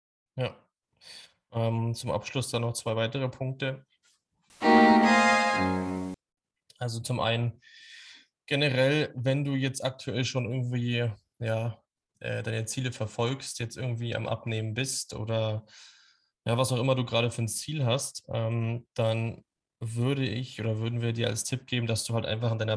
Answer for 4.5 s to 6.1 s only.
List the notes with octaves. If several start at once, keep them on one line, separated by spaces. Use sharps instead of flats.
A3 A#3 D#4 F#4 G4 A#4
C5 D#5 F5 G#5
F#2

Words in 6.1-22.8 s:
Also zum einen generell, wenn du jetzt aktuell schon irgendwie ja, äh, deine Ziele verfolgst, jetzt irgendwie am Abnehmen bist oder ja, was auch immer du gerade für ein Ziel hast, ähm, dann würde ich oder würden wir dir als Tipp geben, dass du halt einfach in deiner